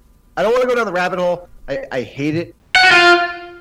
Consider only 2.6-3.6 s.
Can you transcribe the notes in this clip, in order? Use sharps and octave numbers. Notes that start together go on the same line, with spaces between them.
F#5
F#4
F4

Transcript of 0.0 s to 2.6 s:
I don't want to go down the rabbit hole. I, I hate it.